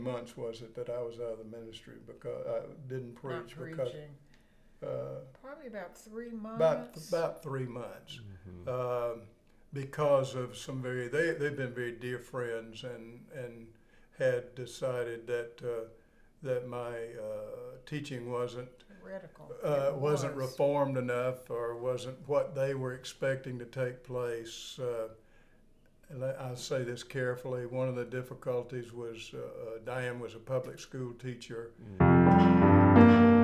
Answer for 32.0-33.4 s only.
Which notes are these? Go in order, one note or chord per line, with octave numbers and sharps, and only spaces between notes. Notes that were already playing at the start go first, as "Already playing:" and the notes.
Already playing: F2 C3 F3
G3
G2
A#3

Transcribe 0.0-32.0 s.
months was it that I was out of the ministry because I didn't Not preach because uh, Probably about three months. about about three months um, because of some very they they've been very dear friends and and had decided that uh, that my uh, teaching wasn't Theoretical. uh, It wasn't was. reformed enough or wasn't what they were expecting to take place. Uh, I- I'll say this carefully. One of the difficulties was uh, uh, Diane was a public school teacher,